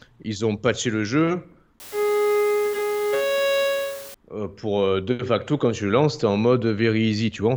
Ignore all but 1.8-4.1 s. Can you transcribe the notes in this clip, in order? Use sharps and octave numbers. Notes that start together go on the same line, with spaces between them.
G#4
G#4
C#5